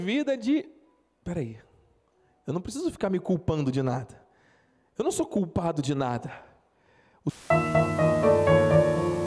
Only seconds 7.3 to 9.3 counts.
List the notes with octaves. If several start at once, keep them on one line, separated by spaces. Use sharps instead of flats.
D#2 E5
D#2 E5
D#2 D#5
A3 D5
D#2 C#5
D#2 D5
F3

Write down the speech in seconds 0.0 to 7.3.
vida de: peraí, eu não preciso ficar me culpando de nada. Eu não sou culpado de nada. O